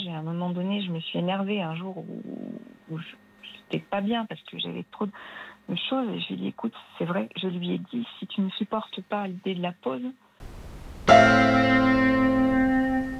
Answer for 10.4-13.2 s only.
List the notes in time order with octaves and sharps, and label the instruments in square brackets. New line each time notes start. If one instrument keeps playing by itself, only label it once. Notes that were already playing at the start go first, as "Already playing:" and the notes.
[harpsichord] A2 [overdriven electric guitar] C4 [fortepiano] E5 F5 F6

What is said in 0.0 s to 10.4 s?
Et à un moment donné, je me suis énervée un jour où, où je c'était pas bien parce que j'avais trop de choses. Et je lui ai dit, écoute, c'est vrai, je lui ai dit, si tu ne supportes pas l'idée de la pause,